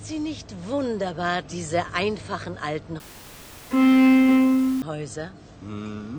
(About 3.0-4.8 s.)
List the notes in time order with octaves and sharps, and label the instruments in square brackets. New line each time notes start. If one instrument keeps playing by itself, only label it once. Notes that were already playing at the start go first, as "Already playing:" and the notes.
[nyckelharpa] C4